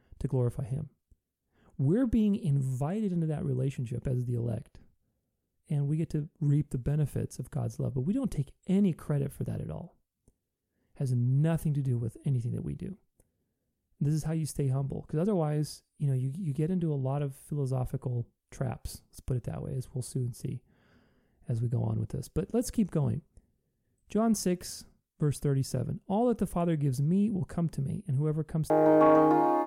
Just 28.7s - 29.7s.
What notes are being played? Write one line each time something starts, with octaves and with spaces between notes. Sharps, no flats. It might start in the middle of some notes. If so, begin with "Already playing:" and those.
Already playing: D#3 F4 G#4 A#4
D#4
C#4
D#4
F4